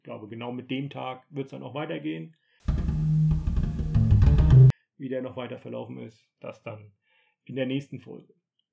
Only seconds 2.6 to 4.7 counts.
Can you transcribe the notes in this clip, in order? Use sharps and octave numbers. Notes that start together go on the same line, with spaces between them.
D#3
F3
D#3
D#3
F3
D#3
F3
D#3
A2
G2
C3
D3
D#3
C3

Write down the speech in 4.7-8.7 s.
Wie der noch weiter verlaufen ist, das dann in der nächsten Folge.